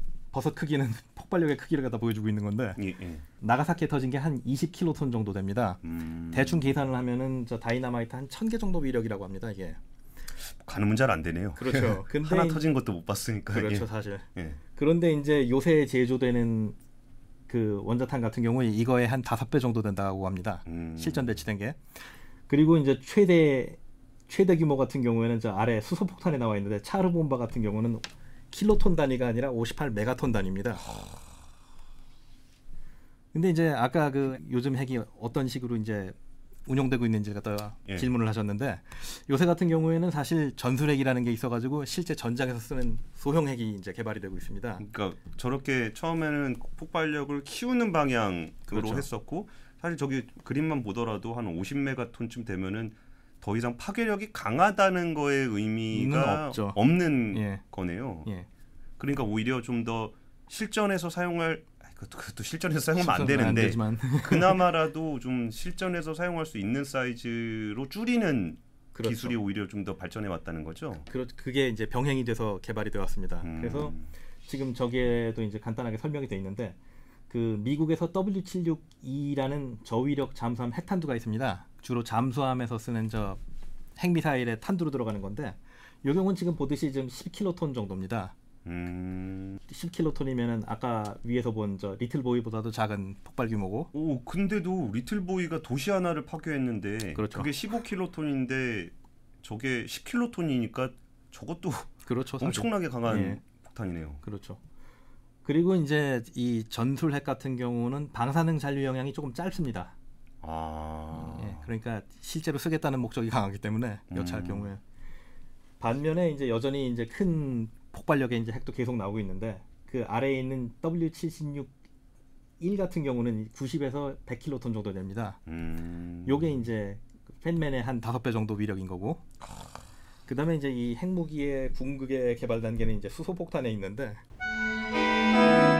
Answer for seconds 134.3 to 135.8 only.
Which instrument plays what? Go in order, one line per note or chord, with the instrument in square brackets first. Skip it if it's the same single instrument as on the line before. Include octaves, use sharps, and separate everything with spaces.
[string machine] A3 B5 [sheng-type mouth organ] F#5
[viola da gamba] D#4 G4 [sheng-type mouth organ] B4
[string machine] D#3 C#4 E5 [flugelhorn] B3 [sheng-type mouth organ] E4 E6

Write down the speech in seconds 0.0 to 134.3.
버섯 크기는 폭발력의 크기를 갖다 보여주고 있는 건데 예. 예. 나가사키에 터진 게 한 20킬로톤 정도 됩니다. 음. 대충 계산을 하면은 저 다이나마이트 한 1000개 정도 위력이라고 합니다, 이게. 가늠은 잘 안 되네요. 그렇죠. 근데 하나 이- 터진 것도 못 봤으니까. 그렇죠, 예. 사실. 예. 그런데 이제 요새 제조되는 그 원자탄 같은 경우에 이거의 한 다섯 배 정도 된다고 합니다. 음. 실전 배치된 게. 그리고 이제 최대 최대 규모 같은 경우에는 저 아래 수소 폭탄에 나와 있는데 차르 본바 같은 경우는 킬로톤 단위가 아니라 58 메가톤 단위입니다. 근데 이제 아까 그 요즘 핵이 어떤 식으로 이제 운용되고 있는지 갖다가 예. 질문을 하셨는데 요새 같은 경우에는 사실 전술핵이라는 게 있어가지고 실제 전장에서 쓰는 소형 핵이 이제 개발이 되고 있습니다. 그러니까 저렇게 처음에는 폭발력을 키우는 방향으로 그렇죠. 했었고 사실 저기 그림만 보더라도 한 50메가톤쯤 되면은 더 이상 파괴력이 강하다는 거의 의미가 는 없죠. 없는 예. 거네요. 예. 그러니까 오히려 좀 더 실전에서 사용할 그것도, 그것도 실전에서 사용하면 안안 되는데 되지만. 그나마라도 좀 실전에서 사용할 수 있는 사이즈로 줄이는 그렇죠. 기술이 오히려 좀 더 발전해 왔다는 거죠. 그렇 그게 이제 병행이 돼서 개발이 되었습니다. 음. 그래서 지금 저기에도 이제 간단하게 설명이 돼 있는데 그 미국에서 W76E라는 저위력 잠수함 핵탄두가 있습니다. 주로 잠수함에서 쓰는 저 핵미사일에 탄두로 들어가는 건데 요 경우는 지금 보듯이 지금 10킬로톤 정도입니다. 음. 10킬로톤이면은 아까 위에서 본 저 리틀 보이보다도 작은 폭발 규모고 오, 근데도 리틀보이가 도시 하나를 파괴했는데 그렇죠. 게 15킬로톤인데 저게 10킬로톤이니까 저것도 그렇죠. 엄청나게 강한 예. 폭탄이네요. 그렇죠. 그리고 이제 이 전술핵 같은 경우는 방사능 잔류 영향이 조금 짧습니다. 아. 예, 그러니까 실제로 쓰겠다는 목적이 강하기 때문에 여차할 음. 경우에 반면에 이제 여전히 이제 큰 폭발력의 이제 핵도 계속 나오고 있는데 그 아래에 있는 W76 1 같은 경우는 90에서 100킬로톤 정도 됩니다. 음. 요게 이제 그 팻맨의 한 다섯 배 정도 위력인 거고. 그다음에 이제 이 핵무기의 궁극의 개발 단계는 이제 수소 폭탄에 있는데